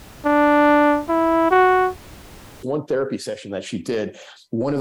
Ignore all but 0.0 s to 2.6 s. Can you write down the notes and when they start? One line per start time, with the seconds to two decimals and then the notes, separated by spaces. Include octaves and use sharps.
0.25 D4
1.09 E4
1.51 F#4